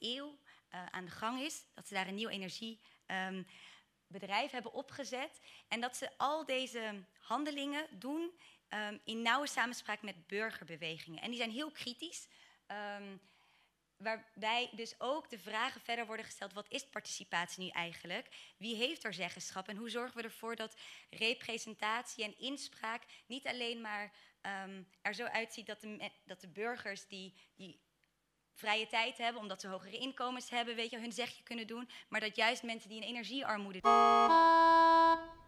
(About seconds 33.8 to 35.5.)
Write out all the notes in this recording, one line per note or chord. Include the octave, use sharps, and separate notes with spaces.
A#3 G#4 C#6
E4